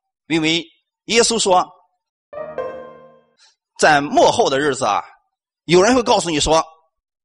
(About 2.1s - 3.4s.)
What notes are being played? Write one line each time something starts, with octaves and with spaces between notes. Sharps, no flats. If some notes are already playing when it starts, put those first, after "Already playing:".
D5
D#3 A#3 D#5
C5